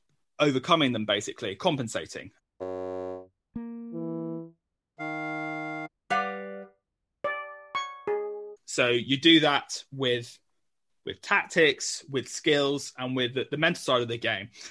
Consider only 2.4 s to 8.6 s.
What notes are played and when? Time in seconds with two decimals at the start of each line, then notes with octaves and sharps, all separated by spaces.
2.60 F#2
3.56 A#3
3.94 E3
4.99 D#3 F5
6.10 G3 G4 B4 D5 F5 F#5
7.24 D5
7.75 C#6
8.07 G#4